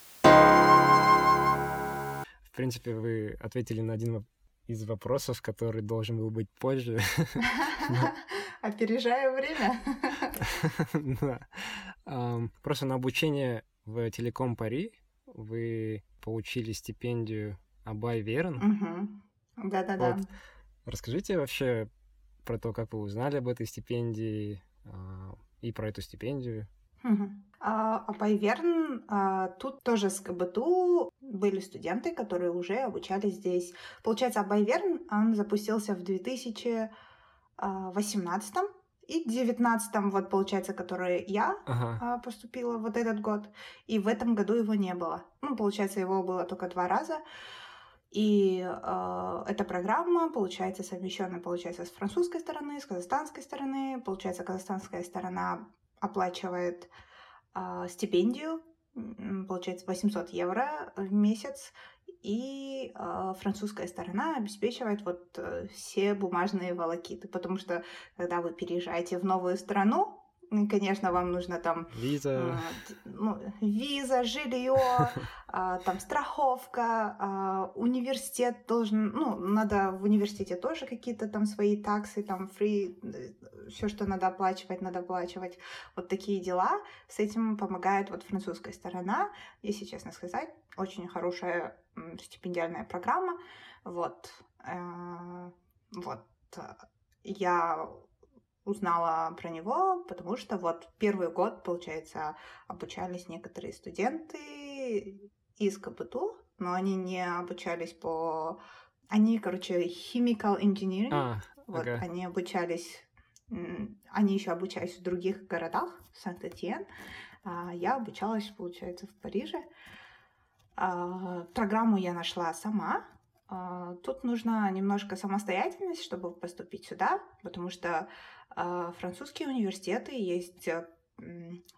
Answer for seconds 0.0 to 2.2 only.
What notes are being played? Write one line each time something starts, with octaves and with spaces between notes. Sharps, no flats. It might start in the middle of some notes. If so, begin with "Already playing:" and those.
C#2 F3 D#4 C6